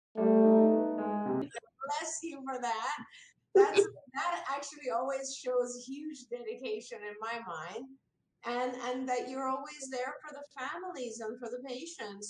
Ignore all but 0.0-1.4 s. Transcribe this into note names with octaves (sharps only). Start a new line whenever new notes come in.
G3 A3
D#4
B3
G#3
C3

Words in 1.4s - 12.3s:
Bless you for that. That's that actually always shows huge dedication in my mind and and that you're always there for the families and for the patients.